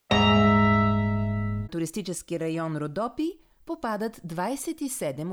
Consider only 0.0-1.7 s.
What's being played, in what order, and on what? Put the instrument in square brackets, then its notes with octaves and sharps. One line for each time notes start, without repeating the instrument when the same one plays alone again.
[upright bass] D#1 [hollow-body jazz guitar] G#2 [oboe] E5 [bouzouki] A#5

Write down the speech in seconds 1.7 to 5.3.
туристически район Родопи попадат 27